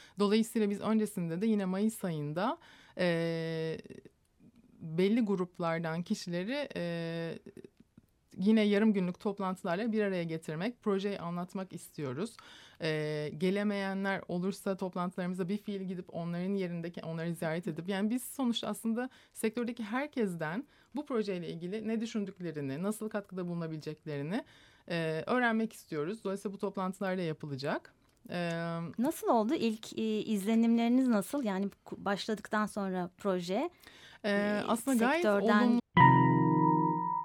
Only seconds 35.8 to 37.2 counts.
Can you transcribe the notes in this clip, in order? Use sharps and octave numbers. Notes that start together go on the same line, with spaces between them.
C3 D#3 F3 A#5 B5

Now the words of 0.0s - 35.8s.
Dolayısıyla biz öncesinde de yine Mayıs ayında... E, belli gruplardan kişileri e, yine yarım günlük toplantılarla bir araya getirmek, projeyi anlatmak istiyoruz. E, gelemeyenler olursa toplantılarımıza bir fiil gidip onların yerindeki onları ziyaret edip yani biz sonuçta aslında sektördeki herkesten bu projeyle ilgili ne düşündüklerini, nasıl katkıda bulunabileceklerini e, öğrenmek istiyoruz. Dolayısıyla bu toplantılarla yapılacak. Ee, nasıl oldu? İlk e, izlenimleriniz nasıl? Yani başladıktan sonra proje. E, aslında gayet olumlu.